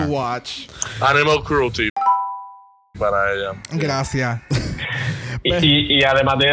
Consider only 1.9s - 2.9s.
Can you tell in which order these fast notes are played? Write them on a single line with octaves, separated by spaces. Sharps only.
G5 E6 B5